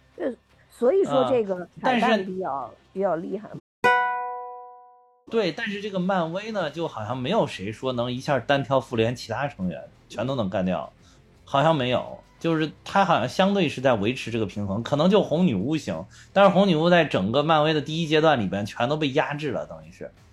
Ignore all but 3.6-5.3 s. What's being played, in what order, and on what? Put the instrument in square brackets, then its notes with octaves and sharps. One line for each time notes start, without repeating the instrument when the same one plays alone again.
[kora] B4 F#5